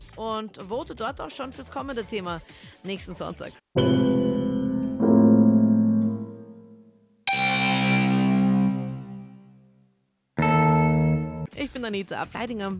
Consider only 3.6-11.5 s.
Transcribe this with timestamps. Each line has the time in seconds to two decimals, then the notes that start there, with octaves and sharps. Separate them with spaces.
3.75 F1 C#2 C3 B4 F#7 G7
5.00 A2 F3 G#3 A#3 C4 E4
7.29 C2 G5
10.39 D#2 A4